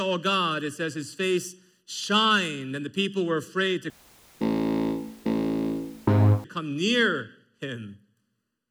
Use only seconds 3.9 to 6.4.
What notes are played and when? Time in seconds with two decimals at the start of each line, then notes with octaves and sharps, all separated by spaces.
4.41 A1
5.25 A1
6.07 G#2 C3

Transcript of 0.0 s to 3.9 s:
saw God, it says his face shined, and the people were afraid to